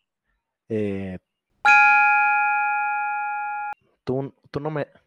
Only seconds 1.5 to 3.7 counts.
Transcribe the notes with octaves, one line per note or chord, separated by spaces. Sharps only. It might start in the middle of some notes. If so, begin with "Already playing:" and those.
G#5 F6 G#6 D7 D#7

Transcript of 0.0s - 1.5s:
eh,